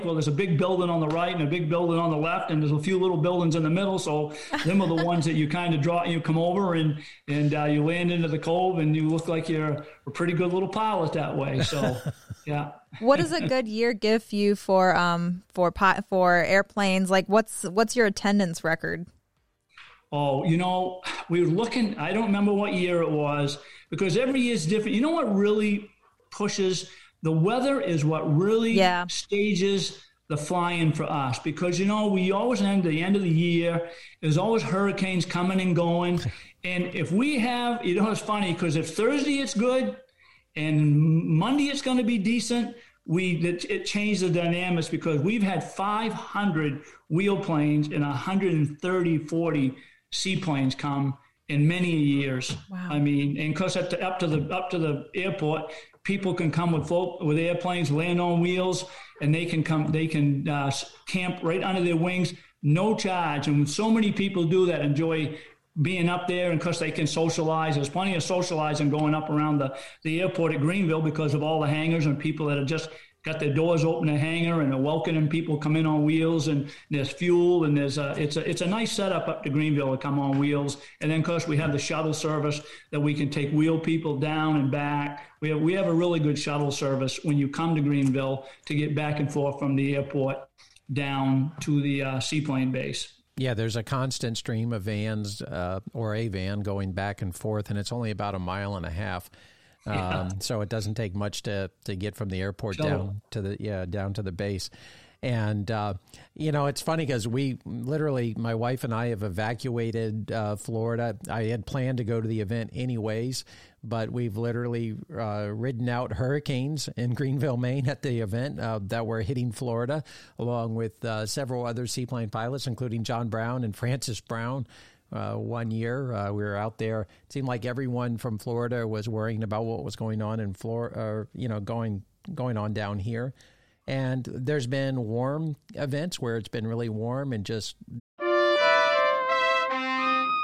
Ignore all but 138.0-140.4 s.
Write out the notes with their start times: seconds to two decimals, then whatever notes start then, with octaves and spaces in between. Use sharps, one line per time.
138.21 F4 D5
138.59 B4 E5
138.97 C5
139.28 E5
139.68 C4
140.00 D#6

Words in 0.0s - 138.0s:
Well, there's a big building on the right and a big building on the left, and there's a few little buildings in the middle. So them are the ones that you kind of draw, you come over and, and uh, you land into the cove and you look like you're a pretty good little pilot that way. So, yeah. What does a good year give you for um for pot for airplanes? Like what's what's your attendance record? Oh, you know, we were looking, I don't remember what year it was because every year is different. You know what really pushes the weather is what really Yeah. stages the flying for us because you know we always end the end of the year there's always hurricanes coming and going and if we have you know it's funny because if thursday it's good and monday it's going to be decent. We it, it changed the dynamics because we've had 500 wheel planes and 130 40 seaplanes come in many years. Wow. i mean and because up to, up to the up to the airport people can come with float with airplanes land on wheels and they can come they can uh, camp right under their wings no charge. And so many people do that enjoy being up there and because they can socialize. There's plenty of socializing going up around the, the airport at greenville because of all the hangars and people that have just got their doors open a hangar and they're welcoming people come in on wheels and there's fuel and there's a it's a it's a nice setup up to Greenville to come on wheels. And then of course we have the shuttle service that we can take wheel people down and back. We have we have a really good shuttle service when you come to Greenville to get back and forth from the airport down to the uh, seaplane base Yeah, there's a constant stream of vans uh, or a van going back and forth, and it's only about a mile and a half. Um, So it doesn't take much to, to get from the airport Shuttle. down to the yeah down to the base. And uh, you know it's funny because we literally my wife and I have evacuated uh, Florida. I had planned to go to the event anyways, but we've literally uh, ridden out hurricanes in Greenville, Maine, at the event uh, that were hitting Florida, along with uh, several other seaplane pilots, including John Brown and Francis Brown. Uh, one year uh, we were out there. It seemed like everyone from Florida was worrying about what was going on in Florida, or you know, going going on down here. And there's been warm events where it's been really warm and just